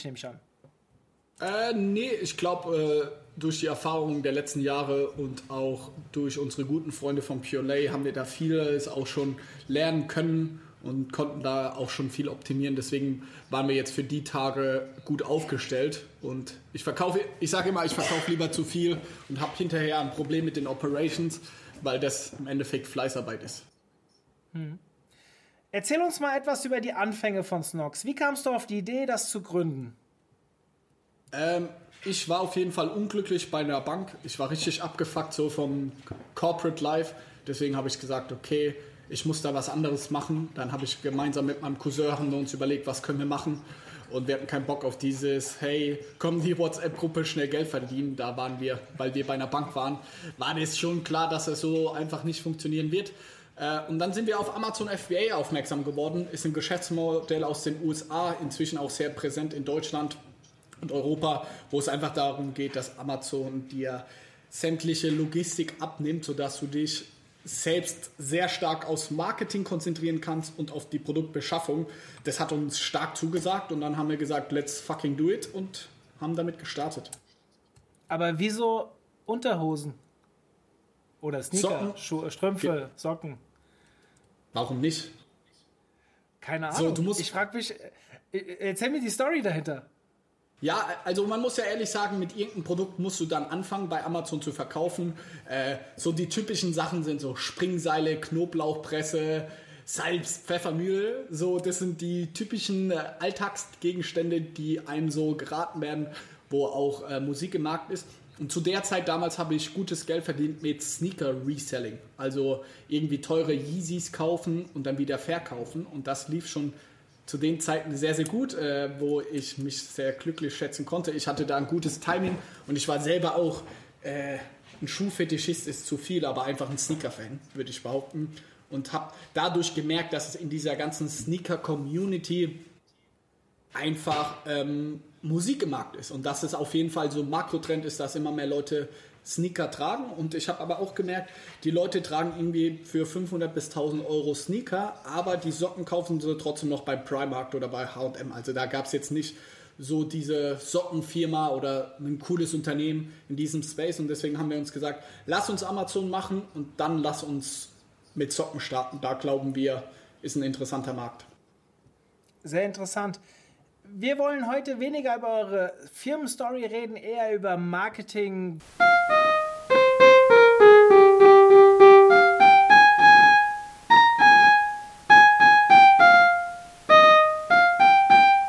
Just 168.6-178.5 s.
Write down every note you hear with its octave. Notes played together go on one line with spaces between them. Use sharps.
F5
D#5
C5
C5
A#4
G#4
G4
G4
G4
G4
F5
G5
G#5
G#5
A#5
G#5
G#5
G#5
G5
F5
D#5
F5
G5
G5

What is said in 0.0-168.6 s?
nehme ich an. Äh, nee, ich glaube, äh, durch die Erfahrungen der letzten Jahre und auch durch unsere guten Freunde von Pure Lay haben wir da vieles auch schon lernen können und konnten da auch schon viel optimieren. Deswegen waren wir jetzt für die Tage gut aufgestellt. Und ich verkaufe, ich sage immer, ich verkaufe lieber zu viel und habe hinterher ein Problem mit den Operations, weil das im Endeffekt Fleißarbeit ist. Hm. Erzähl uns mal etwas über die Anfänge von Snox. Wie kamst du auf die Idee, das zu gründen? Ähm, ich war auf jeden Fall unglücklich bei einer Bank. Ich war richtig abgefuckt so vom Corporate Life. Deswegen habe ich gesagt, okay, ich muss da was anderes machen. Dann habe ich gemeinsam mit meinem Cousin haben wir uns überlegt, was können wir machen. Und wir hatten keinen Bock auf dieses, hey, komm die WhatsApp-Gruppe schnell Geld verdienen. Da waren wir, weil wir bei einer Bank waren, war das schon klar, dass es so einfach nicht funktionieren wird. Äh, und dann sind wir auf Amazon FBA aufmerksam geworden. Ist ein Geschäftsmodell aus den USA, inzwischen auch sehr präsent in Deutschland und Europa, wo es einfach darum geht, dass Amazon dir sämtliche Logistik abnimmt, sodass du dich selbst sehr stark aufs Marketing konzentrieren kannst und auf die Produktbeschaffung. Das hat uns stark zugesagt und dann haben wir gesagt, let's fucking do it und haben damit gestartet. Aber wieso Unterhosen? Oder Sneaker, Socken? Strümpfe, Socken? Warum nicht? Keine Ahnung. So, ich frage mich, äh, erzähl mir die Story dahinter. Ja, also man muss ja ehrlich sagen, mit irgendeinem Produkt musst du dann anfangen, bei Amazon zu verkaufen. Äh, so die typischen Sachen sind so Springseile, Knoblauchpresse, Salz, Pfeffermühle. So, das sind die typischen äh, Alltagsgegenstände, die einem so geraten werden, wo auch äh, Musik im Markt ist. Und zu der Zeit damals habe ich gutes Geld verdient mit Sneaker Reselling. Also irgendwie teure Yeezys kaufen und dann wieder verkaufen. Und das lief schon zu den Zeiten sehr, sehr gut, äh, wo ich mich sehr glücklich schätzen konnte. Ich hatte da ein gutes Timing und ich war selber auch äh, ein Schuhfetischist ist zu viel, aber einfach ein Sneaker-Fan, würde ich behaupten. Und habe dadurch gemerkt, dass es in dieser ganzen Sneaker-Community einfach ähm, Musik im ist und dass es auf jeden Fall so ein Makrotrend ist, dass immer mehr Leute Sneaker tragen und ich habe aber auch gemerkt, die Leute tragen irgendwie für 500 bis 1000 Euro Sneaker, aber die Socken kaufen sie trotzdem noch bei Primark oder bei H&M. Also da gab es jetzt nicht so diese Sockenfirma oder ein cooles Unternehmen in diesem Space und deswegen haben wir uns gesagt, lass uns Amazon machen und dann lass uns mit Socken starten. Da glauben wir, ist ein interessanter Markt. Sehr interessant. Wir wollen heute weniger über eure Firmenstory reden, eher über Marketing.